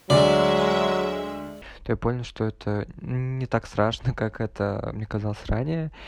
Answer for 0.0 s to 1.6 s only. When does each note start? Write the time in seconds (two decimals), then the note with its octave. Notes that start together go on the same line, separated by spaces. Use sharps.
0.10 D2 F#3 G#3 D5 E5